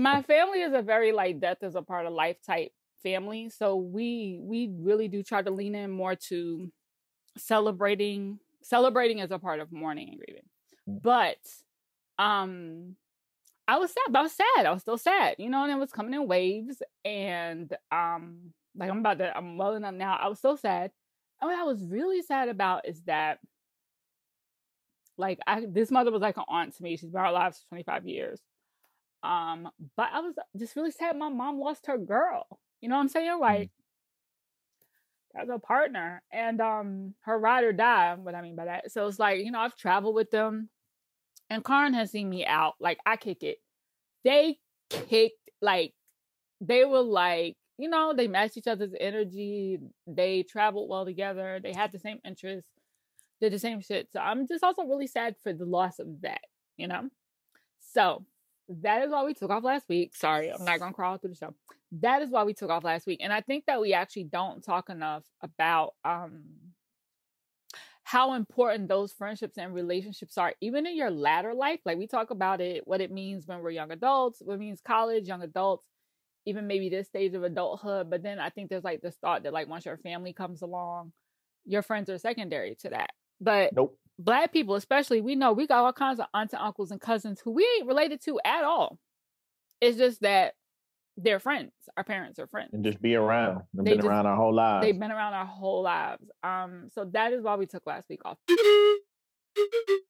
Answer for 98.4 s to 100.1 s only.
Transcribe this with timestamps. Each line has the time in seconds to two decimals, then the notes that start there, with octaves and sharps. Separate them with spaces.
98.49 F4
98.57 A#4
98.63 G#4
99.57 G#4
99.72 A#4
99.88 G4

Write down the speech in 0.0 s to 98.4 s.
My family is a very like death is a part of life type family, so we we really do try to lean in more to celebrating celebrating as a part of mourning and grieving. Mm. But um I was sad. I was sad. I was still sad, you know, and it was coming in waves. And um, like I'm about to, I'm welling up now. I was so sad. And what I was really sad about is that, like, I this mother was like an aunt to me. She's been our lives for 25 years. Um, but I was just really sad. My mom lost her girl. You know what I'm saying? Mm. Like, as a partner, and um, her ride or die. What I mean by that. So it's like, you know, I've traveled with them and Karin has seen me out. Like I kick it. They kicked like they were like, you know, they matched each other's energy. They traveled well together. They had the same interests, did the same shit. So I'm just also really sad for the loss of that, you know? So that is why we took off last week. Sorry, I'm not gonna crawl through the show. That is why we took off last week. And I think that we actually don't talk enough about um how important those friendships and relationships are, even in your latter life. Like we talk about it, what it means when we're young adults, what means college, young adults, even maybe this stage of adulthood. But then I think there's like this thought that like once your family comes along, your friends are secondary to that. But nope. Black people, especially, we know we got all kinds of aunts and uncles and cousins who we ain't related to at all. It's just that they're friends. Our parents are friends. And just be around. They've they been just, around our whole lives. They've been around our whole lives. Um, so that is why we took last week off.